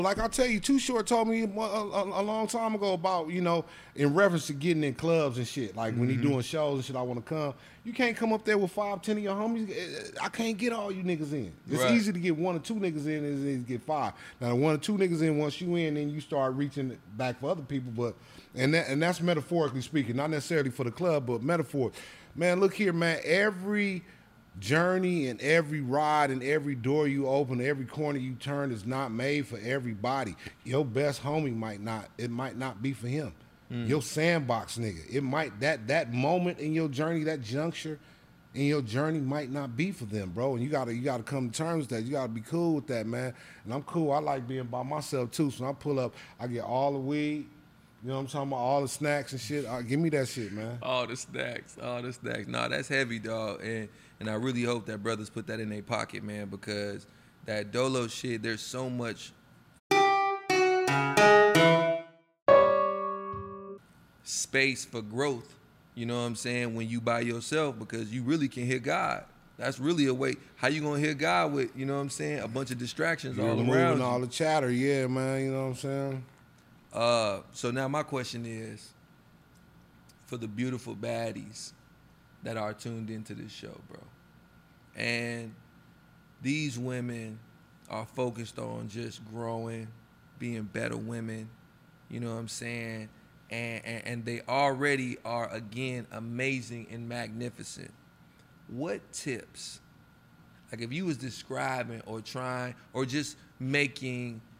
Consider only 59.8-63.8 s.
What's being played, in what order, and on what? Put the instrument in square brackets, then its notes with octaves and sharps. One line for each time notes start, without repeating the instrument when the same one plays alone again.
[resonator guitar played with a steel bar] G4
F#4
C#3
G#3
E3
[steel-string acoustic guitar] G3 [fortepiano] C#5 [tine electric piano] C#6